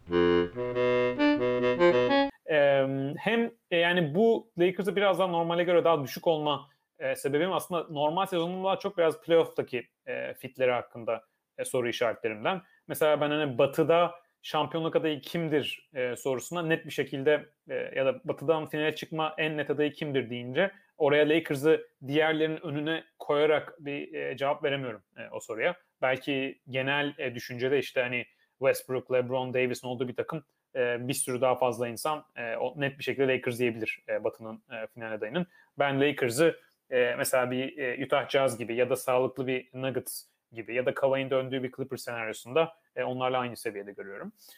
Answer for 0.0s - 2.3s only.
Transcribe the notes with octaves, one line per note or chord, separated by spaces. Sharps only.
F2
B2
B2
D4
B2
B2
F3
B2
C#4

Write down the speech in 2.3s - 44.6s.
E, hem e, yani bu Lakers'ı biraz daha normale göre daha düşük olma e, sebebim aslında normal sezonun daha çok biraz playoff'taki e, fitleri hakkında e, soru işaretlerimden. Mesela ben hani Batı'da şampiyonluk adayı kimdir e, sorusuna net bir şekilde e, ya da Batı'dan finale çıkma en net adayı kimdir deyince oraya Lakers'ı diğerlerinin önüne koyarak bir e, cevap veremiyorum e, o soruya. Belki genel e, düşüncede işte hani Westbrook, LeBron, Davis'in olduğu bir takım e, bir sürü daha fazla insan e, o, net bir şekilde Lakers diyebilir e, Batı'nın e, final adayının. Ben Lakers'ı e, mesela bir e, Utah Jazz gibi ya da sağlıklı bir Nuggets gibi ya da Kawhi'nin döndüğü bir Clippers senaryosunda e, onlarla aynı seviyede görüyorum.